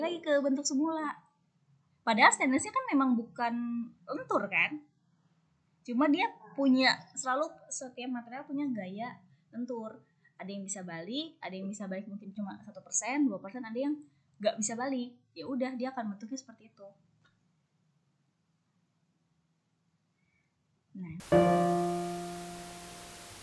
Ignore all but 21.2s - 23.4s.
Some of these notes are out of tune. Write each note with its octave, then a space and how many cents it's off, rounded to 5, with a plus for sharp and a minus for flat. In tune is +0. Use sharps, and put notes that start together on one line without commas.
F3 +0 D5 -15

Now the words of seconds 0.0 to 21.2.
lagi ke bentuk semula. Padahal stainlessnya kan memang bukan lentur kan. Cuma dia punya selalu setiap material punya gaya lentur ada yang bisa balik ada yang bisa balik mungkin cuma satu persen dua persen ada yang nggak bisa balik. Ya udah dia akan bentuknya seperti itu. Nah